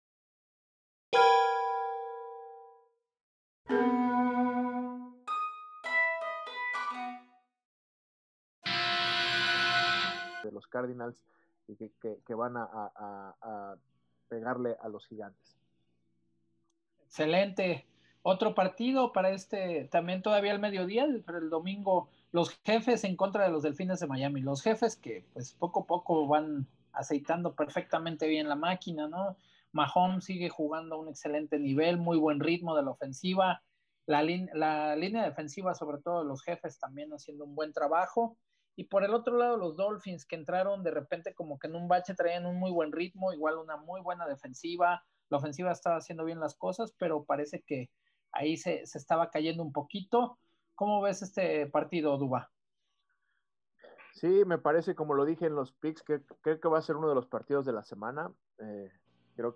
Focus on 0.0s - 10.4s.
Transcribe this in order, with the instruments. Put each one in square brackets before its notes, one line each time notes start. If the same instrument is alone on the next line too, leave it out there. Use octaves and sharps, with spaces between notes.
[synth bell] A#4 B4 G5 B5 F6 G#6
[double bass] B3 [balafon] C4 G#4 A#4
[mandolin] D#6
E5 B5
D#5
B4
B5 C#6 D6 F#6
B3 F#4
[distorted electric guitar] G3 E4 [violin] F4 F#6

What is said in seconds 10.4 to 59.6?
de los Cardinals y que, van a, pegarle a los gigantes. Excelente. Otro partido para este, también todavía al mediodía, pero el domingo, los jefes en contra de los Delfines de Miami. Los jefes que pues poco a poco van aceitando perfectamente bien la máquina, ¿no? Mahomes sigue jugando a un excelente nivel, muy buen ritmo de la ofensiva. La, la línea defensiva, sobre todo los jefes, también haciendo un buen trabajo. Y por el otro lado, los Dolphins que entraron de repente como que en un bache traían un muy buen ritmo, igual una muy buena defensiva. La ofensiva estaba haciendo bien las cosas, pero parece que ahí se, se estaba cayendo un poquito. ¿Cómo ves este partido, Duba? Sí, me parece, como lo dije en los picks, que creo que va a ser uno de los partidos de la semana. Eh, creo